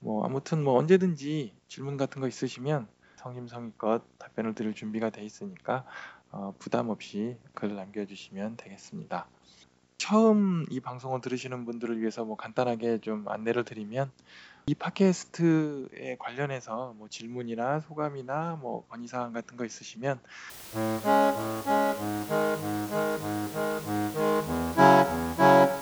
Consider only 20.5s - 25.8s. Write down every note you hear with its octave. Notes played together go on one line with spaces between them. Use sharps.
A2
G#3 C#4
A2
G#3 C#4
G#2
D#3 G#3
G#2
D#3 G#3
G#2
D#3 G#3
G#2
D#3 G#3
E2
C#3 F#3 C#4 E4
E2
C#3 F#3 C#4 E4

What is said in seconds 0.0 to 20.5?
뭐 아무튼 뭐 언제든지 질문 같은 거 있으시면 성심성의껏 답변을 드릴 준비가 돼 있으니까 어, 부담 없이 글 남겨주시면 되겠습니다. 처음 이 방송을 들으시는 분들을 위해서 뭐 간단하게 좀 안내를 드리면 이 팟캐스트에 관련해서 뭐 질문이나 소감이나 뭐 건의사항 같은 거 있으시면